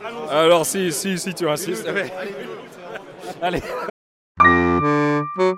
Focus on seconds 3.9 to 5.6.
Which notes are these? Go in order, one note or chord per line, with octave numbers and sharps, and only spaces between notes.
F2 D6 A#6
D3
F#3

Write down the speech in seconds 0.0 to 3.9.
Alors si, si, si tu insistes. Allez.